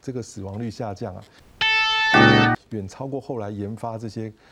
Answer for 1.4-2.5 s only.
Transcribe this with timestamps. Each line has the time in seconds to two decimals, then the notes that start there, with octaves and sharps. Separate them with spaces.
1.62 A4
2.14 C#2 A#2 D#4 F#4 G4